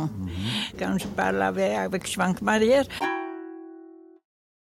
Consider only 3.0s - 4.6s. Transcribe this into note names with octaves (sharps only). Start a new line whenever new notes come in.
E4 F#4 G5 A#5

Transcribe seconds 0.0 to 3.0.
Mm -hmm. Quand je parle avec, avec Schwankmayer,